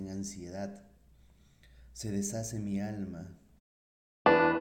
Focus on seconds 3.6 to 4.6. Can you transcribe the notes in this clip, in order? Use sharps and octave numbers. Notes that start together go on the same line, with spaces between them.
E2 D4 B4